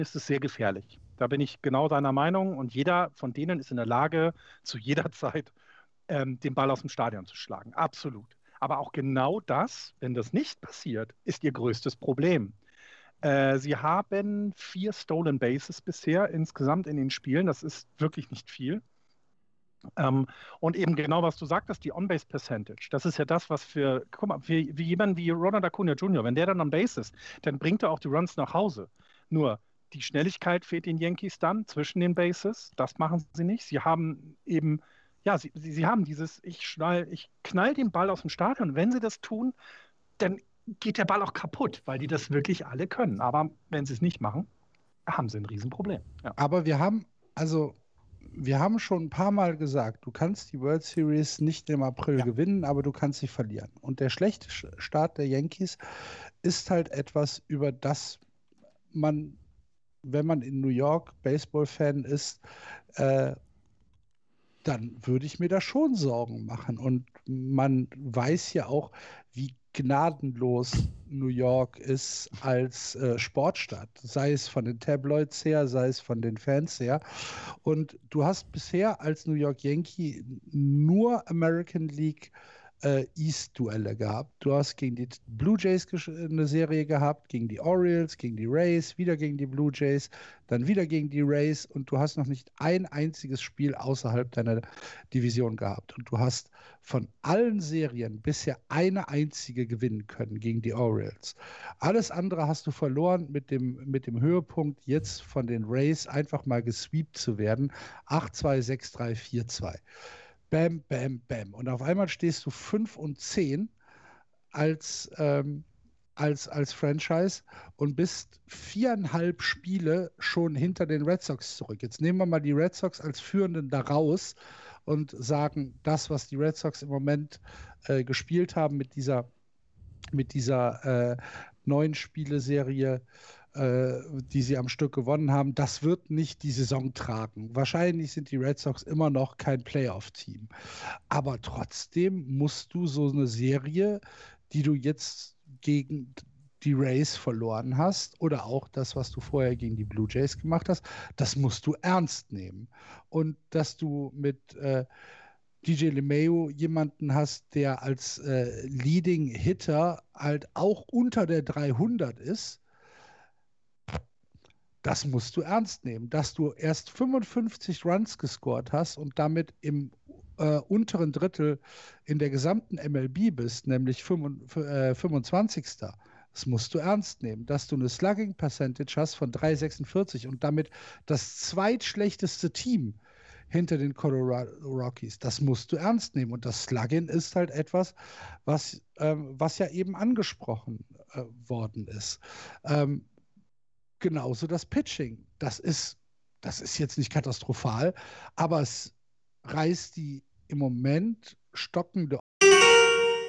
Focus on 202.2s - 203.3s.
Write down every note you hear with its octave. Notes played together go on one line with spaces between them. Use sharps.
G4
F#4
A#4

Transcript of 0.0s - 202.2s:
ist es sehr gefährlich. Da bin ich genau deiner Meinung und jeder von denen ist in der Lage, zu jeder Zeit ähm, den Ball aus dem Stadion zu schlagen. Absolut. Aber auch genau das, wenn das nicht passiert, ist ihr größtes Problem. Äh, sie haben vier Stolen Bases bisher insgesamt in den Spielen. Das ist wirklich nicht viel. Ähm, und eben genau, was du sagtest, die On-Base Percentage. Das ist ja das, was für, guck mal, wie, wie jemand wie Ronald Acuna Jr., wenn der dann on Base ist, dann bringt er auch die Runs nach Hause. Nur die Schnelligkeit fehlt den Yankees dann zwischen den Bases. Das machen sie nicht. Sie haben eben, ja, sie, sie, sie haben dieses, ich schnall, ich knall den Ball aus dem Stadion. Wenn sie das tun, dann geht der Ball auch kaputt, weil die das wirklich alle können. Aber wenn sie es nicht machen, haben sie ein Riesenproblem. Ja. Aber wir haben, also wir haben schon ein paar Mal gesagt, du kannst die World Series nicht im April ja. gewinnen, aber du kannst sie verlieren. Und der schlechte Start der Yankees ist halt etwas, über das man, wenn man in New York Baseball-Fan ist, äh, dann würde ich mir da schon Sorgen machen. Und man weiß ja auch, wie gnadenlos New York ist als äh, Sportstadt, sei es von den Tabloids her, sei es von den Fans her. Und du hast bisher als New York Yankee nur American League äh, East-Duelle gehabt. Du hast gegen die Blue Jays eine Serie gehabt, gegen die Orioles, gegen die Rays, wieder gegen die Blue Jays, dann wieder gegen die Rays und du hast noch nicht ein einziges Spiel außerhalb deiner Division gehabt. Und du hast von allen Serien bisher eine einzige gewinnen können gegen die Orioles. Alles andere hast du verloren mit dem, mit dem Höhepunkt jetzt von den Rays einfach mal gesweept zu werden. 8-2, 6-3, 4-2 bam, bam, bam. Und auf einmal stehst du 5 und 10 als, ähm, als, als Franchise und bist viereinhalb Spiele schon hinter den Red Sox zurück. Jetzt nehmen wir mal die Red Sox als Führenden da raus und sagen, das, was die Red Sox im Moment äh, gespielt haben mit dieser, mit dieser äh, neuen Spieleserie, äh, die sie am Stück gewonnen haben, das wird nicht die Saison tragen. Wahrscheinlich sind die Red Sox immer noch kein Playoff-Team. Aber trotzdem musst du so eine Serie, die du jetzt gegen die Rays verloren hast oder auch das, was du vorher gegen die Blue Jays gemacht hast, das musst du ernst nehmen. Und dass du mit äh, DJ LeMayo jemanden hast, der als äh, Leading Hitter halt auch unter der 300 ist, das musst du ernst nehmen, dass du erst 55 Runs gescored hast und damit im äh, unteren Drittel in der gesamten MLB bist, nämlich 25. Äh, Das musst du ernst nehmen, dass du eine Slugging Percentage hast von 3,46 und damit das zweitschlechteste Team hinter den Colorado Rockies. Das musst du ernst nehmen. Und das Slugging ist halt etwas, was, ähm, was ja eben angesprochen äh, worden ist. Ähm, genauso das Pitching. Das ist, das ist jetzt nicht katastrophal, aber es reißt die im Moment stockende